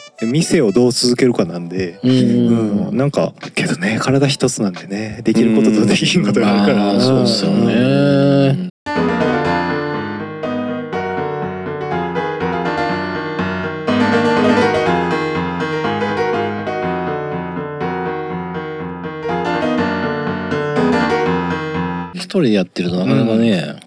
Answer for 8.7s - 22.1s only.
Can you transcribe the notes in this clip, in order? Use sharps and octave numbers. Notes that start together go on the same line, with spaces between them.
D4
F2 G#3 B3
A#3 D4
D3 B3 D#4
F#4
D4 F4
F2 D4 F4
D3
G#2
D#3
G#2 B3 D#4
D#3
F#2 F#4 A#4
D3
F#2
D3
F#4
F2 F4 G#4
D#3 G#4 B4
F2 F#4 A#4
F4 G#4
D#3 D4 F4
D4 F4
F#2
D#3
F#2
D#3
G#2 B3 D#4
A#3 D4
D#3 A#3 D4
A#3 D4
G#2 G#3 B3
D#4
A#3 D4
B4
D#3 F#4 A#4
D#4 F#4
F2 F4 G#4
D#3
F2
D#3
A#4
G#2 F4 G#4
G#4 B4
D#3
F#4 A#4
G#2 F4 G#4
D#3
D#4 F#4
F2
D3
F2
D3
F2 F#4 A#4
D#3
F2
D#3
F2
D#3
A#4
F2 F4 G#4
D4 F4
D#3
B3 D#4
F#2 A#3 D4
D3
F#2
D3
F2 G#3 B3
A#3 D4
D#3
F#4 A#4
F2
D#3
F2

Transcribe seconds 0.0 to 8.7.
店をどう続けるかなんで、うん。うんなんかけどね体一つなんでねできることとできんことがあるから、まあそうですよね。